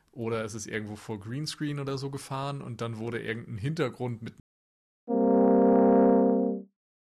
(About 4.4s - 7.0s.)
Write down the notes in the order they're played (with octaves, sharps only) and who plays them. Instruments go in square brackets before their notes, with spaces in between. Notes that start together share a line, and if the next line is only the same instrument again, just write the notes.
[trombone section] G3 A#3 C4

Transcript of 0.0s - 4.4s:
oder es ist irgendwo vor Greenscreen oder so gefahren und dann wurde irgendein Hintergrund mit